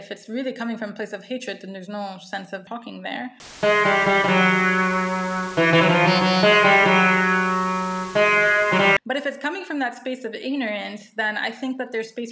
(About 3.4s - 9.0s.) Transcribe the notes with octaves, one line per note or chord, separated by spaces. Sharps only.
G#3
G3
G3
G3
F#3
E3
E3
F#3
F3
F#3
F#3
G#3
G3
F#3
G#3
F#3
G3